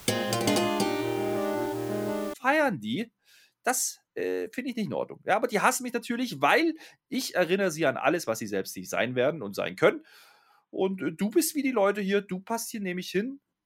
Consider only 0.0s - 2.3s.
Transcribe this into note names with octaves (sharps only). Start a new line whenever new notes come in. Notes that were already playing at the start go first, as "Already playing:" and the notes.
A#2 G#3 C4
A#2
F4
G4
G#3 D4 F4
F4 G#4
D4
A#2 D#4 G4
A#2
G#3
D4
A#2
A#2
G#3
D4